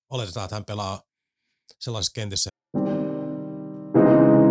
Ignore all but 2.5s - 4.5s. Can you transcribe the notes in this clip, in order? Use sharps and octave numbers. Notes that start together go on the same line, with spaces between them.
D#3 G3 C4
C#3 E3 G#3 C4 D#4